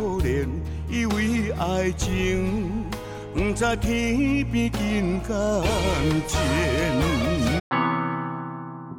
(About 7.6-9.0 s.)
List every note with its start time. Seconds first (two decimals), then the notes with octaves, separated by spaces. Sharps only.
7.71 C3 E3 B3 C#5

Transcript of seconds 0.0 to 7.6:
怜。以为爱情不知天边金甲前，